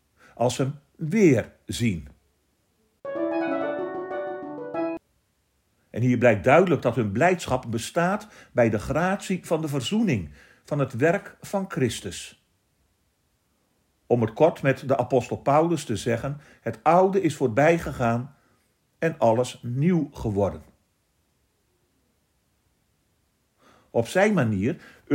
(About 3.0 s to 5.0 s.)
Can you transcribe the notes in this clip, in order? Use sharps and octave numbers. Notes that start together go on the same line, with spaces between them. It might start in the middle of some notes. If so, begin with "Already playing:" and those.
C#5
E4 D5
E4 G#5
F#5
C#4 E5
A4 D5 F#5
F#4
F#4
F#4 D5 F#5
F#4
D4
B4
E4 E5 G#5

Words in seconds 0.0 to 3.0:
als hem weer zien.